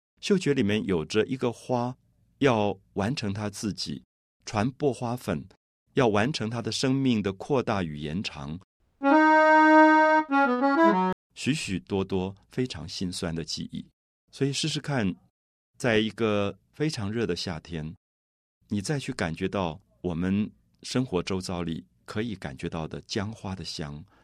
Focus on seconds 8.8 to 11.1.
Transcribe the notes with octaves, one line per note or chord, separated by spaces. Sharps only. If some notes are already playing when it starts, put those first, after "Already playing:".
C#4
D#4
C#4
B3
C#4
E4
G#3
F#3